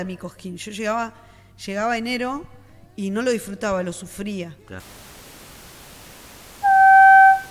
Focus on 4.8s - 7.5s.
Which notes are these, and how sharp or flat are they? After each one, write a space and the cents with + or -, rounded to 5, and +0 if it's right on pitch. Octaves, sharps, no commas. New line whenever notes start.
G5 -25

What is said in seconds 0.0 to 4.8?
mi Cosquín. Yo llegaba, llegaba enero y no lo disfrutaba, lo sufría.